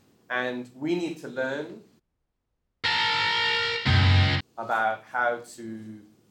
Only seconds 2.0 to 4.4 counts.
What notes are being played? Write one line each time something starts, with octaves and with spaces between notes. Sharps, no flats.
A#4 A5
C#2 F#2 B2 A#3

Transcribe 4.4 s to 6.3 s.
about how to